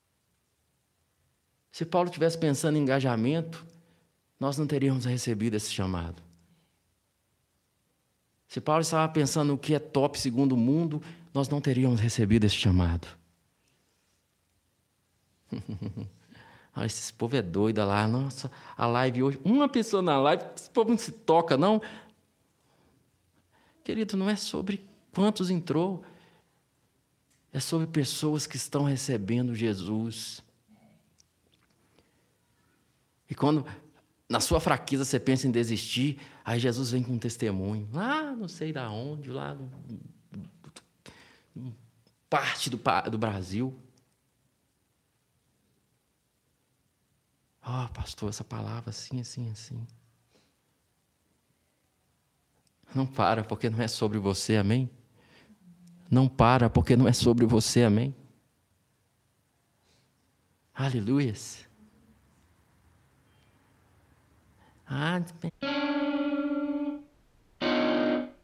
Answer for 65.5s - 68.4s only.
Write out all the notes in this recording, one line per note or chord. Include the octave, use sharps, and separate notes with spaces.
C#4 D4
B3 D4 D#4 F4 C#5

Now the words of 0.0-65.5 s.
Se Paulo tivesse pensando em engajamento, nós não teríamos recebido esse chamado. Se Paulo estava pensando no que é top segundo o mundo, nós não teríamos recebido esse chamado. ah, esse povo é doido lá. Nossa, a live hoje. Uma pessoa na live, esse povo não se toca, não. Querido, não é sobre quantos entrou, é sobre pessoas que estão recebendo Jesus. E quando na sua fraqueza você pensa em desistir, aí Jesus vem com um testemunho. Lá, não sei da onde, lá parte do, do Brasil. Ó, oh, pastor, essa palavra assim, assim, assim. Não para, porque não é sobre você, amém? Não para, porque não é sobre você, amém? Aleluias. Ah,